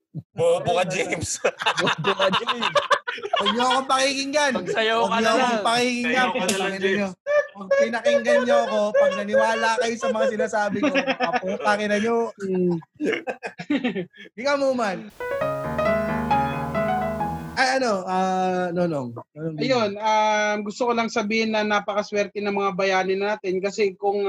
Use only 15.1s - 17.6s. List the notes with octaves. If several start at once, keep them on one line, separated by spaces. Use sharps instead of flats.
B4
C#5
C#3 D#5
D#2
D#5
G#3 E5
D#2
C#3 G#5
D#2
G#3 E5
F#5
D#2 E5
E2 G#5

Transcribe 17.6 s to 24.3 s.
Ay, ano, ah, nonong. Nonong Ayun, um, gusto ko lang sabihin na napakaswerte ng mga bayani natin kasi kung